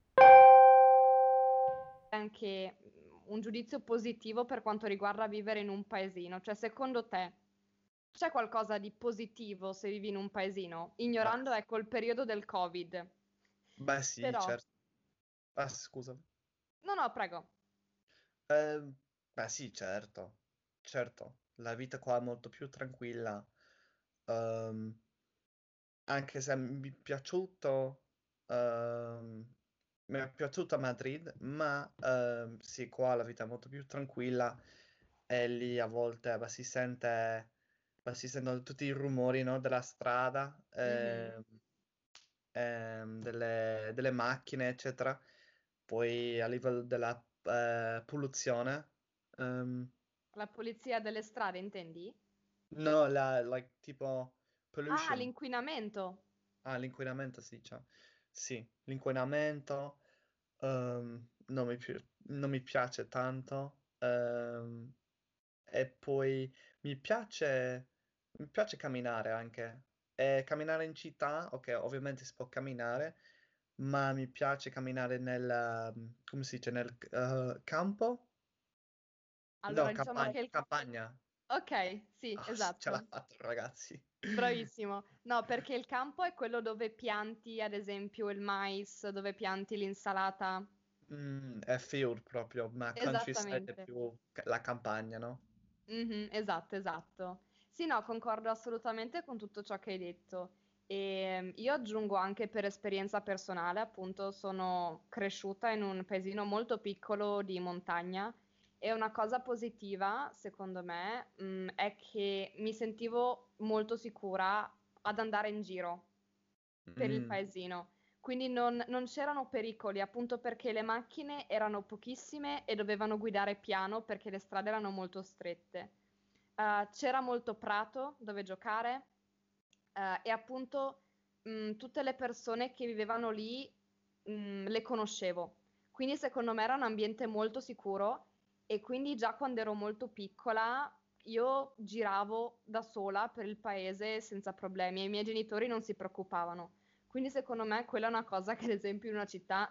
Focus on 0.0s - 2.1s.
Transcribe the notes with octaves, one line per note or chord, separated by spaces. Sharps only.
C5 G5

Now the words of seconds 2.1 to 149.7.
anche mm, un giudizio positivo per quanto riguarda vivere in un paesino, cioè secondo te c'è qualcosa di positivo se vivi in un paesino? Beh, Ignorando, ecco, il periodo del Covid. beh, sì, Però, certo. Ah, scusa. no, no, prego. Ehm, beh sì, certo, certo. La vita qua è molto più tranquilla. Ehm, Anche se mi è piaciuto, ehm, mi è piaciuta Madrid, ma ehm, sì, qua la vita è molto più tranquilla e lì a volte beh, si sente, beh, si sentono tutti i rumori, no, della strada, Mhm. ehm, ehm, delle, delle macchine, eccetera. Poi a livello della eh, polluzione, ehm, La pulizia delle strade, intendi? no, la, like, tipo Ah, pollution. l'inquinamento. Ah, l'inquinamento si dice. Sì, l'inquinamento ehm, non mi, pi- non mi piace tanto. ehm, e poi mi piace, mi piace camminare anche. E camminare in città, ok, ovviamente si può camminare, ma mi piace camminare nel, come si dice, nel eh, campo? No, Allora, diciamo campagna, il... campagna. Ok, sì, Ah, ce l'ha esatto. fatto, ragazzi. Bravissimo. No, perché il campo è quello dove pianti, ad esempio, il mais, dove pianti l'insalata. Mm, è field proprio, ma countryside è più la campagna, no? Mhm, esatto, esatto. Sì, no, concordo assolutamente con tutto ciò che hai detto. E io aggiungo anche per esperienza personale, appunto, sono cresciuta in un paesino molto piccolo di montagna e una cosa positiva, secondo me, mh, è che mi sentivo molto sicura ad andare in giro per il Mm, paesino. Quindi non, non c'erano pericoli, appunto perché le macchine erano pochissime e dovevano guidare piano perché le strade erano molto strette. Eh, c'era molto prato dove giocare, eh, e appunto mh, tutte le persone che vivevano lì mh, le conoscevo. Quindi secondo me era un ambiente molto sicuro e quindi già quando ero molto piccola io giravo da sola per il paese senza problemi e i miei genitori non si preoccupavano. Quindi secondo me quella è una cosa che ad esempio in una città